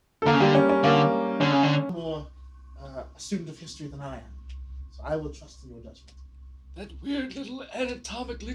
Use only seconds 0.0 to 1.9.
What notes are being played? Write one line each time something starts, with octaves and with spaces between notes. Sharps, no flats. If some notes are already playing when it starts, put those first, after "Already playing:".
A4
D3 A#3 A#4
C#3
D3 G3 G4
C#4
C#4
D3 A#3
D3 C#4
C#3
D3